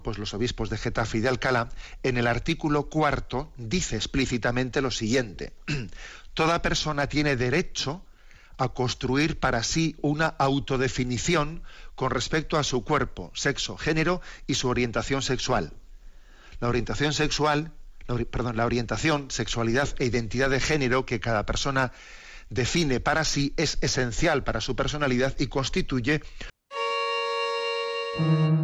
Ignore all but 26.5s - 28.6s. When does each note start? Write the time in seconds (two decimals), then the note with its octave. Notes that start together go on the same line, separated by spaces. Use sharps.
26.73 A#4 C#5
28.17 D#3 E3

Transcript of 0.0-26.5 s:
pues los obispos de Getafe y de Alcalá, en el artículo cuarto dice explícitamente lo siguiente: Toda persona tiene derecho a construir para sí una autodefinición con respecto a su cuerpo, sexo, género y su orientación sexual. La orientación sexual, perdón, la orientación, sexualidad e identidad de género que cada persona define para sí es esencial para su personalidad y constituye